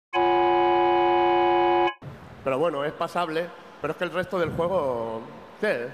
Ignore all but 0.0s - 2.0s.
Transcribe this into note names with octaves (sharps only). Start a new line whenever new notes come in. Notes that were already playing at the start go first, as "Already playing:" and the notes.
F4 C#5 F#5 G#5 B5